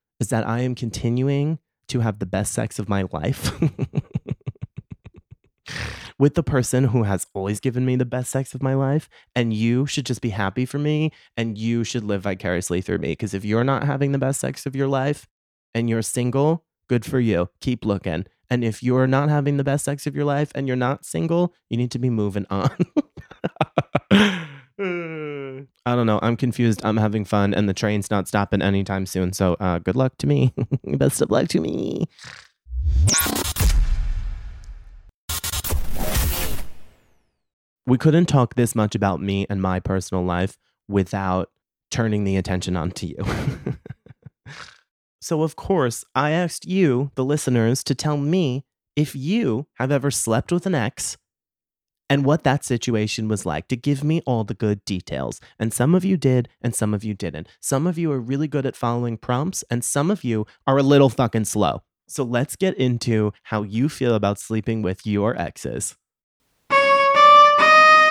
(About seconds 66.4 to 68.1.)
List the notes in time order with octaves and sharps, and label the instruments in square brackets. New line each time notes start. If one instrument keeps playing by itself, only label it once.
[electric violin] C#5
D5
D#5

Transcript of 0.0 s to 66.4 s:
is that I am continuing to have the best sex of my life with the person who has always given me the best sex of my life. And you should just be happy for me and you should live vicariously through me. Because if you're not having the best sex of your life and you're single, good for you. Keep looking. And if you're not having the best sex of your life and you're not single, you need to be moving on. I don't know. I'm confused. I'm having fun, and the train's not stopping anytime soon. So, uh, good luck to me. Best of luck to me. We couldn't talk this much about me and my personal life without turning the attention onto you. So, of course, I asked you, the listeners, to tell me if you have ever slept with an ex and what that situation was like, to give me all the good details. And some of you did, and some of you didn't. Some of you are really good at following prompts, and some of you are a little fucking slow. So, let's get into how you feel about sleeping with your exes.